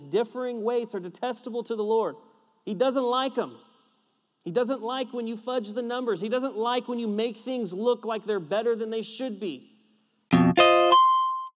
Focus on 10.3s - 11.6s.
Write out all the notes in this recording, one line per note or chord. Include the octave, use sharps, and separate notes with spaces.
F2 B2
F4 C5 D#5
C6